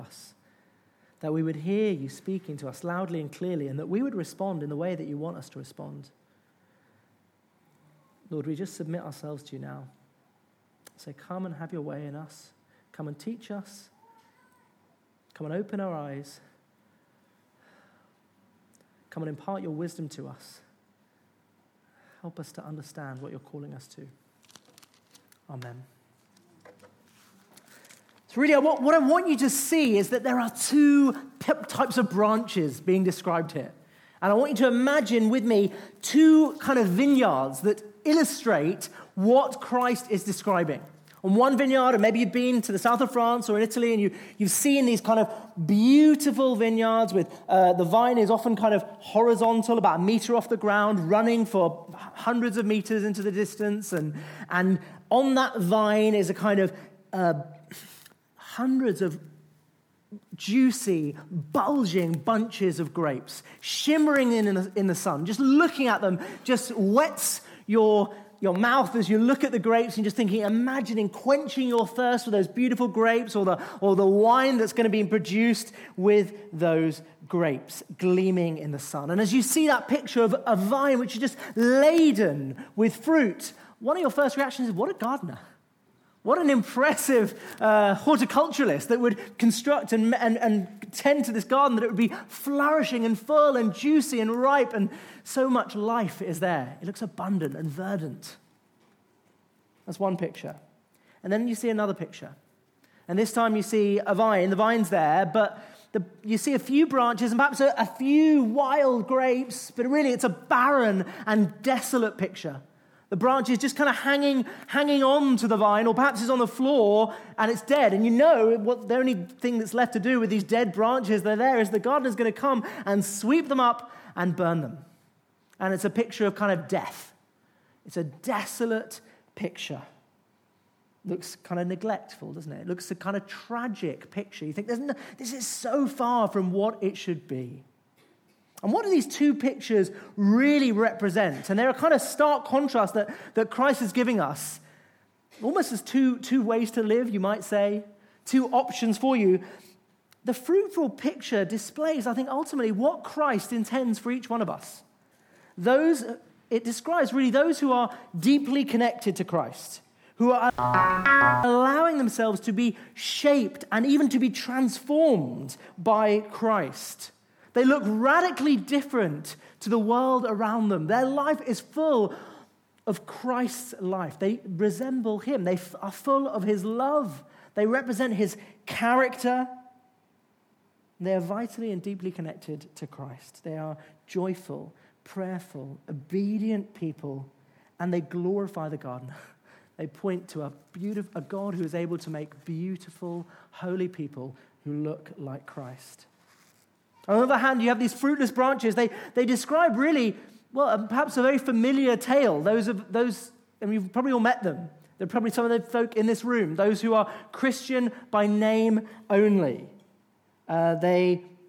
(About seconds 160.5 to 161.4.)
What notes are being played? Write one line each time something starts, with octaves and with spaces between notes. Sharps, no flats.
B2
F#3
F#4
C#4
B2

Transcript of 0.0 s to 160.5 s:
us that we would hear you speaking to us loudly and clearly, and that we would respond in the way that you want us to respond. Lord, we just submit ourselves to you now. Say, Come and have your way in us. Come and teach us. Come and open our eyes. Come and impart your wisdom to us. Help us to understand what you're calling us to. Amen. So, really, what I want you to see is that there are two types of branches being described here. And I want you to imagine with me two kind of vineyards that illustrate what Christ is describing. On one vineyard, and maybe you've been to the south of France or in Italy, and you, you've seen these kind of beautiful vineyards with uh, the vine is often kind of horizontal, about a meter off the ground, running for hundreds of meters into the distance. And, and on that vine is a kind of uh, hundreds of juicy, bulging bunches of grapes, shimmering in, in the, in the sun. Just looking at them just wets your, your mouth as you look at the grapes and just thinking, imagining quenching your thirst with those beautiful grapes or the, or the wine that's going to be produced with those grapes gleaming in the sun. And as you see that picture of a vine which is just laden with fruit, one of your first reactions is, What a gardener! What an impressive uh, horticulturalist that would construct and, and, and tend to this garden, that it would be flourishing and full and juicy and ripe, and so much life is there. It looks abundant and verdant. That's one picture. And then you see another picture. And this time you see a vine. The vine's there, but the, you see a few branches and perhaps a, a few wild grapes, but really it's a barren and desolate picture. The branch is just kind of hanging, hanging on to the vine, or perhaps it's on the floor and it's dead. And you know what the only thing that's left to do with these dead branches that are there is the gardener's going to come and sweep them up and burn them. And it's a picture of kind of death. It's a desolate picture. Looks kind of neglectful, doesn't it? It looks a kind of tragic picture. You think, no, this is so far from what it should be. And what do these two pictures really represent? And they're a kind of stark contrast that, that Christ is giving us. Almost as two, two ways to live, you might say, two options for you. The fruitful picture displays, I think, ultimately what Christ intends for each one of us. Those, it describes really those who are deeply connected to Christ, who are